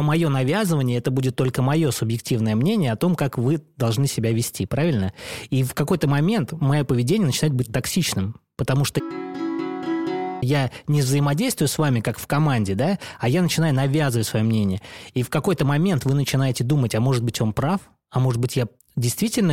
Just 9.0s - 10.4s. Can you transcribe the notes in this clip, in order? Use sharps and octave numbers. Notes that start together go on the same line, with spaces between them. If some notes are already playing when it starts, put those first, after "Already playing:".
Already playing: C#4 E4
F#3
C#4 E4
F#3
C#4 E4
F#3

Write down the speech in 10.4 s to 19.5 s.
я не взаимодействую с вами как в команде, да, а я начинаю навязывать свое мнение. И в какой-то момент вы начинаете думать, а может быть он прав, а может быть я действительно